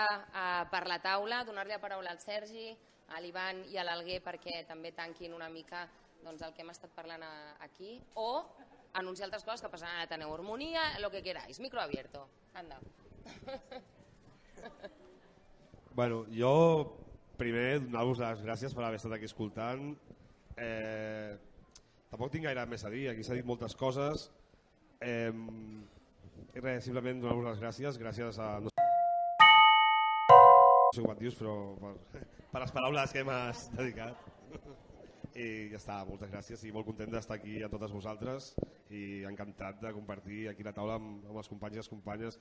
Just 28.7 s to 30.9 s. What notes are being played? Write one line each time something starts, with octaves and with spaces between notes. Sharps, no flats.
F5
A5 D#6 A#6 C#7 F#7
B4 C#5 F5 F#5 B5 C6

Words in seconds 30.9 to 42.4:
sé com et dius, però per, per les paraules que m'has dedicat. I ja està, moltes gràcies i molt content d'estar aquí a totes vosaltres i encantat de compartir aquí la taula amb, amb els companys i les companyes,